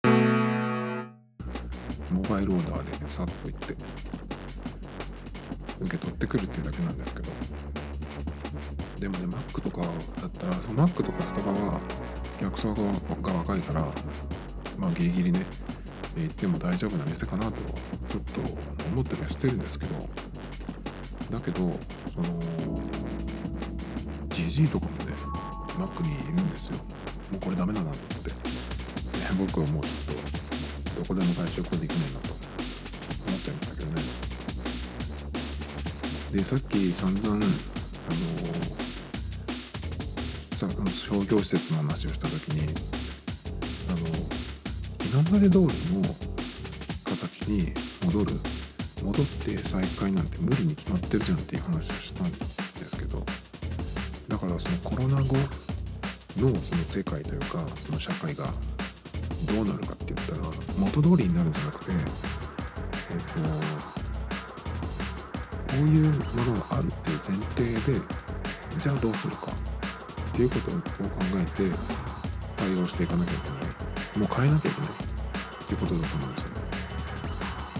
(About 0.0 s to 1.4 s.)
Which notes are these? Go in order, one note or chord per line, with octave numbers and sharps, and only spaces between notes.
B2 A3